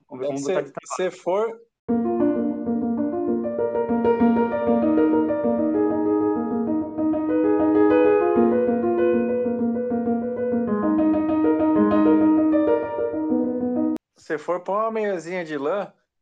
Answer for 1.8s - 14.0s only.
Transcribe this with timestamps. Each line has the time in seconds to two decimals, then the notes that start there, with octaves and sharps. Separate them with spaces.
1.89 A#3
2.04 F4
2.20 D4
2.36 A#3
2.51 D4
2.66 A#3
2.81 A#3
2.97 D4
3.12 F4
3.28 A#3
3.44 D5
3.58 A#4
3.75 A#4
3.89 A#3
4.04 A#4
4.20 A#3
4.36 A#4
4.52 D5
4.67 A#3
4.82 D#4
4.97 A#4
5.13 A#4
5.28 D5
5.44 A#3
5.58 D#4
5.74 G#4
5.90 D#4
6.05 G#4
6.21 G#4
6.35 A#3
6.51 A#3
6.67 D#4
6.81 D#4
6.98 D#4
7.13 D#4
7.29 B4
7.44 G#4
7.59 D#4
7.75 G#4
7.90 B4
8.05 G#4
8.21 F4
8.36 A#3
8.51 B4
8.67 A#3
8.83 F4
8.98 B4
9.13 A#3
9.28 B4
9.45 A#3
9.59 A#3
9.75 B4
9.90 A#3
10.06 A#3
10.21 B4
10.36 B4
10.52 A#3
10.67 G#3
10.83 D#4
10.98 D#4
11.13 D#4
11.29 D#4
11.44 A#4
11.59 D#4
11.76 G#3
11.91 D#4
12.05 A#4
12.21 D#4
12.37 D#4
12.52 D5
12.67 A#4
12.82 D5
12.98 A#4
13.13 D#4
13.30 B3
13.44 B3
13.60 B3
13.76 D#4